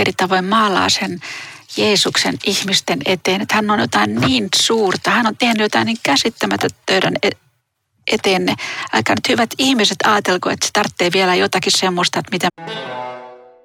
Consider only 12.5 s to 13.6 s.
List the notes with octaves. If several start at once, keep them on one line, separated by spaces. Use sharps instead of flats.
E3
A3
C3
B2